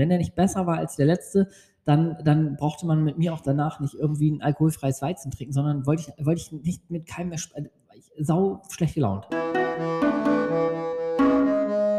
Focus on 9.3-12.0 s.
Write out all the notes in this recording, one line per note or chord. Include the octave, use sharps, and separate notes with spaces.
E3 E4
E3 F#4
E3
A3 D4
E3 D4
E3
E3
E3
G#3 C#4
G#3
G#3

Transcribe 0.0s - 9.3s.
Wenn der nicht besser war als der letzte, dann, dann brauchte man mit mir auch danach nicht irgendwie ein alkoholfreies Weizen trinken, sondern wollte ich, wollte ich nicht mit keinem mehr, also sau schlecht gelaunt.